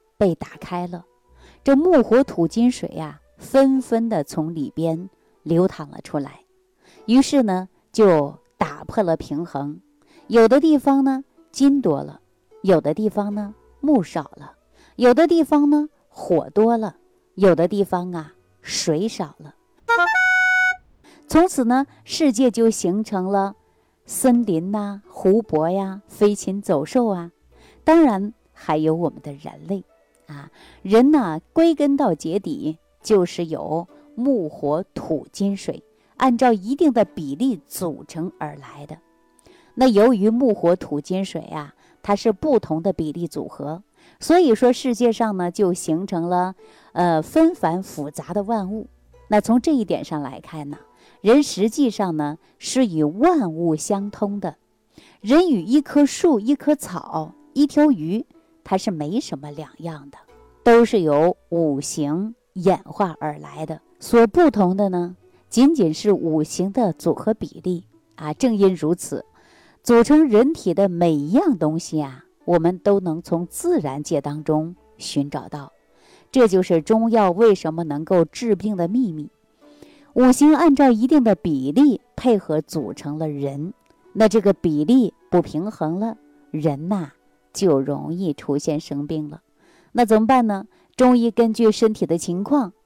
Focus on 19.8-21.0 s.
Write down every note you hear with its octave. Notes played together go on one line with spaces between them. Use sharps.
A#4
F4
A5
F#5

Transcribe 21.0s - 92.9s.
从此呢，世界就形成了森林呐、湖泊呀、飞禽走兽啊，当然还有我们的人类。啊，人呢，归根到结底就是有木、火、土、金、水，按照一定的比例组成而来的。那由于木、火、土、金、水啊，它是不同的比例组合，所以说世界上呢就形成了呃纷繁复杂的万物。那从这一点上来看呢，人实际上呢是与万物相通的，人与一棵树、一棵草、一条鱼，它是没什么两样的，都是由五行演化而来的。所不同的呢，仅仅是五行的组合比例啊。正因如此，组成人体的每一样东西啊，我们都能从自然界当中寻找到。这就是中药为什么能够治病的秘密。五行按照一定的比例配合组成了人，那这个比例不平衡了，人呐就容易出现生病了。那怎么办呢？中医根据身体的情况。